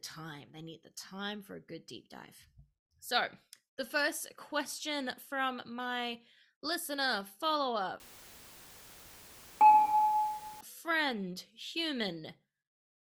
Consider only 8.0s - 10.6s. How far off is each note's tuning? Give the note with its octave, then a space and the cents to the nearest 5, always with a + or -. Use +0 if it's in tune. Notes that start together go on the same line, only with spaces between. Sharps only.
G#5 +45